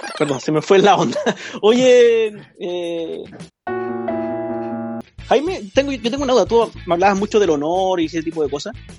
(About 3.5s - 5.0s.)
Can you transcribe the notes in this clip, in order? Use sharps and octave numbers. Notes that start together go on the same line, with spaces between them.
A#2 F#4
A#2
A#2 E4
A#2
A#2
A#2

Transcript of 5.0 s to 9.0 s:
Jaime tengo yo tengo una duda. Tú me hablabas mucho del honor y ese tipo de cosas.